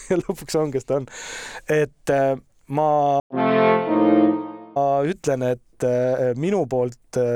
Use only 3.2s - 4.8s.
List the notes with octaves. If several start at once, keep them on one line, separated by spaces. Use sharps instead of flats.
C3 F3 A3
A2 F3 A#3 D#4